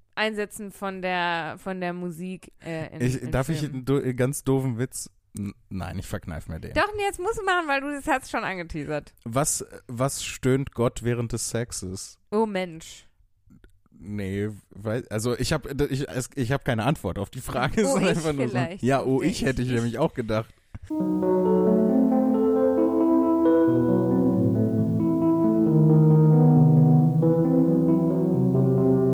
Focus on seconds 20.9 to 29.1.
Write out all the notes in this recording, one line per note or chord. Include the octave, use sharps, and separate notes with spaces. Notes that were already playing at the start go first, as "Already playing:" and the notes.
Already playing: D#4
F#3
F#3
A4
A3
C4
C4
A4
C5
E4
E4
E4
B4
B2
F#3
C4
A2
A3
E3
E4
E4
A3
D#3
D#3
D#3
B3
C3
B3
E3
E3
C4
F#3
E4
F#3
C3
C3
C3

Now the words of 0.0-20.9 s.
Einsetzen von der von der Musik äh, in, ich, in darf ich Filmen. einen do- ganz doofen Witz? N- Nein, ich verkneif mir den. Doch, nee, jetzt musst du machen, weil du das hast schon angeteasert. Was, was stöhnt Gott während des Sexes? Oh Mensch. Nee, weil, also ich habe ich, ich hab keine Antwort auf die Frage. Oh, ist ich einfach nur so, ja, oh, ich hätte ich ich- nämlich auch gedacht.